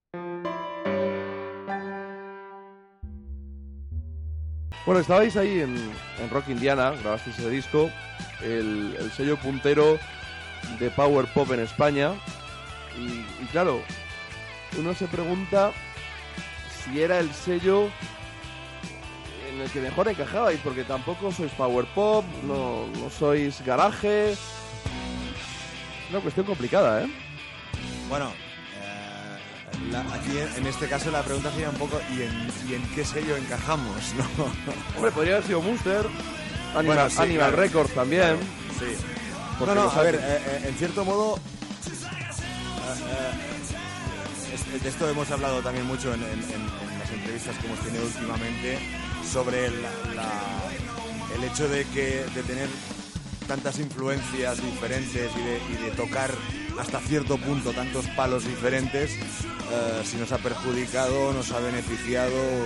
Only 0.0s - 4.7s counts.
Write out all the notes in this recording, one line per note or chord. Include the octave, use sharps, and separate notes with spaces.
F3
E4 D5 C6
G2 G3 C#5 D5
G3 G5 A6
C#2
D#2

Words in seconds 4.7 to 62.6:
Bueno, estabais ahí en, en Rock Indiana, grabasteis ese disco, el, el sello puntero de Power Pop en España. Y, claro, uno se pregunta si era el sello en el que mejor encajabais, porque tampoco sois Power Pop, no, no sois garaje. Es una cuestión complicada, ¿eh? Bueno, la- aquí en, este caso la pregunta sería un poco ¿y en, y en qué sello encajamos? ¿no? Hombre, podría haber sido Monster, Animal, Bueno, sí, Animal claro. Records también. Sí. No, no, a ver, eh, eh, en cierto modo, eh, de esto hemos hablado también mucho en, en- en- en las entrevistas que hemos tenido últimamente sobre la- la- el hecho de que de tener tantas influencias diferentes y de, y de tocar hasta cierto punto tantos palos diferentes, eh, si nos ha perjudicado, nos ha beneficiado